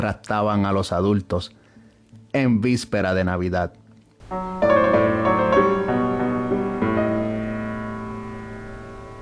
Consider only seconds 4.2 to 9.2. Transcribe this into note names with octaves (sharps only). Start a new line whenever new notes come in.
F#3
A2 D5
C#5
C5
C#5
A2 D5
F#3 C#5
C5
G3 C#5
B2
B2
G3
A2
D#5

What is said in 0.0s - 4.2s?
raptaban a los adultos en víspera de Navidad.